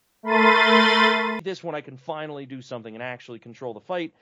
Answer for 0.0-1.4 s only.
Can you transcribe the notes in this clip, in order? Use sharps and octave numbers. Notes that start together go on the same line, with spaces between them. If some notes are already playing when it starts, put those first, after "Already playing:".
A3 A#4 B5 C6 A6 D#7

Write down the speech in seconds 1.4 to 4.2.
this one I can finally do something and actually control the fight.